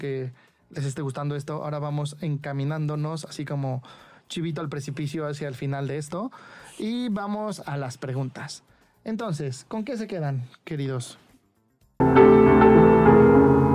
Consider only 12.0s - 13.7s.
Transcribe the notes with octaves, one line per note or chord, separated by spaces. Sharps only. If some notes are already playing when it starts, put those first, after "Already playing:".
Already playing: D2 C3 E3 A4
D2 G4 A4
D2
G4 A4
E3
F1 G#4 A#4
C#3